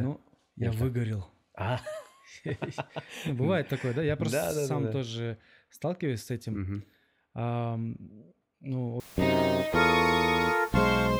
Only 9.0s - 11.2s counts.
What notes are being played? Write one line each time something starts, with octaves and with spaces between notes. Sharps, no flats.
F#2 C3 D#4
E2 F4 A4 A#4 C#6 D#6
B1 G#3 C5 F5 A5 C#6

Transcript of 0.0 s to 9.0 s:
Но я Это... выгорел. А. Бывает такое, да? Я просто сам тоже сталкиваюсь с этим. Ну,